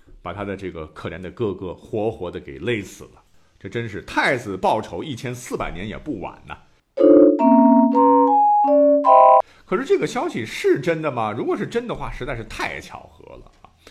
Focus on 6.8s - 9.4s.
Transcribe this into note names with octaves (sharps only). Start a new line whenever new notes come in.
D4 D#4 F4 A4 C5 C#5
A#3 C4 C#4 E5 A#5
C#4 B4 A#5 C6
G#5
C#4 D5
C5 D#5 E5 G5 B5 C6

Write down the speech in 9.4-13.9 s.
可是这个消息是真的吗？如果是真的话，实在是太巧合了啊。